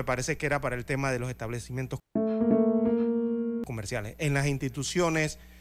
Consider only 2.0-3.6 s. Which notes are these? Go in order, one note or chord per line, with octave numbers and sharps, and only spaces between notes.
A3
A#3
A3
A#3